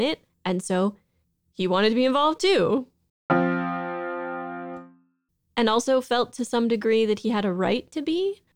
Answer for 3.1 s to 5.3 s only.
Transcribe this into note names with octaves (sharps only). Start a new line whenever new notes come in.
F3 C4